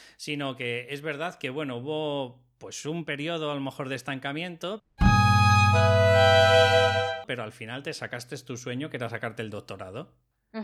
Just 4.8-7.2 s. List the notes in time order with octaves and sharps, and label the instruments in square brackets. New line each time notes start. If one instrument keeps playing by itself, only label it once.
[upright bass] G2 A#2 [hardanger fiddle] G#5 D#6
[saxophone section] B4 E5
[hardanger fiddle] G5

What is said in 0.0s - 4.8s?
sino que es verdad que, bueno, hubo pues un periodo a lo mejor de estancamiento,